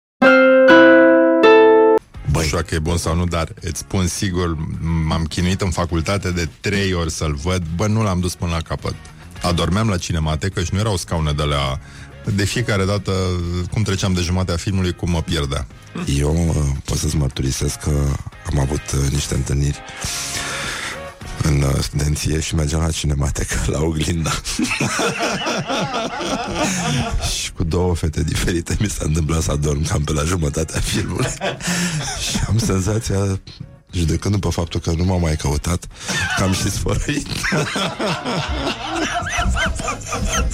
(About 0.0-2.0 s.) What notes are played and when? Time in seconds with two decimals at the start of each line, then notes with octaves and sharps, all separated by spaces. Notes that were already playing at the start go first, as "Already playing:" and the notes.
0.22 C4 C5 F6
0.68 E4 F#6
1.43 A4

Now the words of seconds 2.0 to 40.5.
Băi. Nu știu dacă e bun sau nu, dar îți spun sigur, m-am chinuit în facultate de trei ori să-l văd, bă, nu l-am dus până la capăt. Adormeam la cinematecă și nu erau scaune de la... De fiecare dată, cum treceam de jumatea filmului, cum mă pierdea. Eu uh, pot să-ți mărturisesc că am avut uh, niște întâlniri în uh, studenție și mergeam la cinematecă, la oglinda. și cu două fete diferite mi s-a întâmplat să adorm cam pe la jumătatea filmului. și am senzația, judecând pe faptul că nu m-am mai căutat, că am și sfărăit.